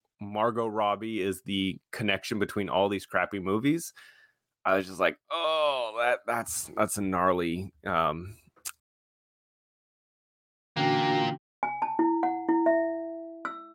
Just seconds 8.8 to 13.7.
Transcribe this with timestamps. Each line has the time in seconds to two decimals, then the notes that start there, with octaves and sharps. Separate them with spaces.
10.77 A#2 D3 E3 A#3 C#4 D4 F#4 G5
11.63 G#5
11.82 A5
11.99 E4
12.23 F#5
12.49 E4
12.66 E5
13.45 E6